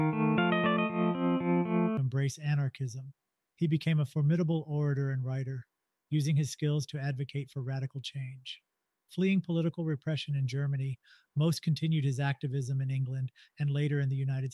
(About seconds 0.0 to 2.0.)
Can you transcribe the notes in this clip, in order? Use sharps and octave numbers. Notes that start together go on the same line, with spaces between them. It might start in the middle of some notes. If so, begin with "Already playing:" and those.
Already playing: D#3 F5
A3
F3 F5
D#5
A3 D5
D#5
F3
C4
F3
A3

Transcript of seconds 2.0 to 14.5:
embrace anarchism. He became a formidable orator and writer, using his skills to advocate for radical change. Fleeing political repression in Germany, Most continued his activism in England and later in the United